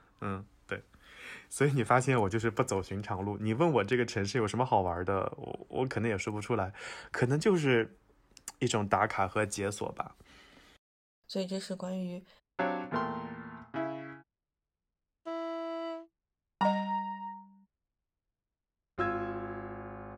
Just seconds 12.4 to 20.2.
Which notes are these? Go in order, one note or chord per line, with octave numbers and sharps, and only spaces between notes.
F#3 C4 D4 G4 C#5 F5
E2 A#2 A3 A#4 G5 C6
C#3 E4
E4
G3 D#5 A#5
G#1 F4 E6 G#6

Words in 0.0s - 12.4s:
嗯，对。所以你发现我就是不走寻常路。你问我这个城市有什么好玩的，我我可能也说不出来，可能就是一种打卡和解锁吧。所以这是关于